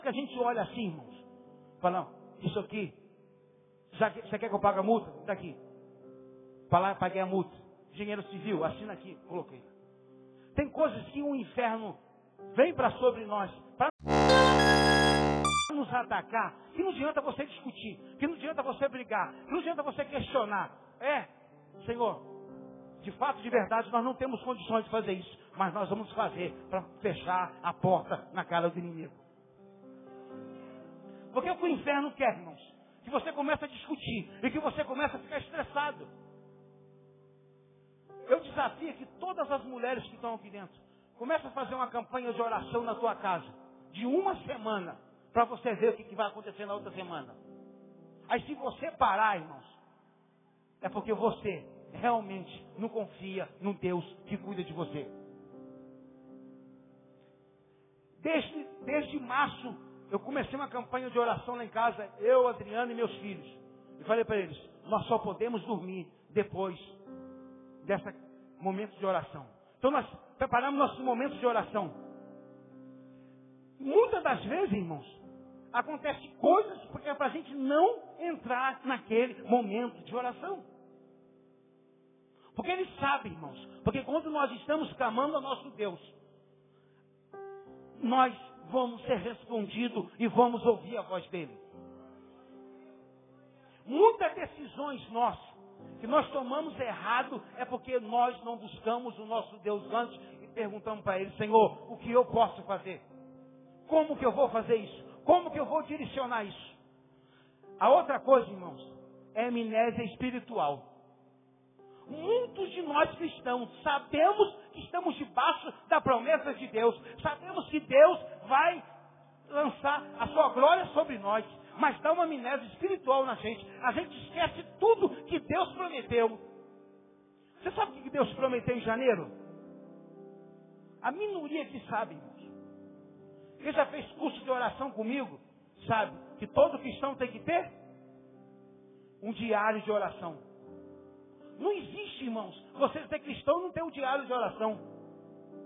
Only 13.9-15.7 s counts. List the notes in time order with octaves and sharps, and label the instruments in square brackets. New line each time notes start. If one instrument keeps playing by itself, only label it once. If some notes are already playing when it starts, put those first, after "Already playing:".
[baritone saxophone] D2
[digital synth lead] C5
G#6
D6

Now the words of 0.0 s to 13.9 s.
que a gente olha assim, irmãos. Fala, isso aqui, você quer que eu pague a multa? Daqui. Fala, paguei a multa. Engenheiro civil, assina aqui, coloquei. Tem coisas que o inferno vem para sobre nós, para